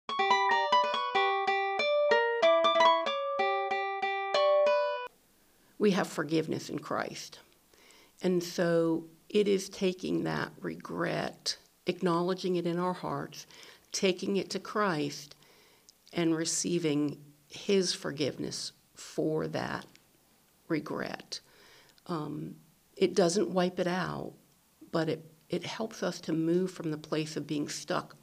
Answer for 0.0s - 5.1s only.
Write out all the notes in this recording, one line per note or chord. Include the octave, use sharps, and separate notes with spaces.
C#6
G4
B5
D5 A#5
B5
B4
C#6
G4 C#6
G4
D5
A#4
E4 D6
D6
E4
B5
C#6
C#5 D6
G4
G4
G4
D5 C#6
B4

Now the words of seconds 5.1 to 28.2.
we have forgiveness in Christ. And so it is taking that regret, acknowledging it in our hearts, taking it to Christ, and receiving His forgiveness for that regret. Um, it doesn't wipe it out, but it, it helps us to move from the place of being stuck.